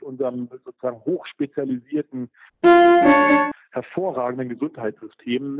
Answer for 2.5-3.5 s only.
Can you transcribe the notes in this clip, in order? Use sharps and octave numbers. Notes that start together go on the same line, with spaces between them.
F4
D4 C#5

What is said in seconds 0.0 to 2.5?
unserem sozusagen hochspezialisierten,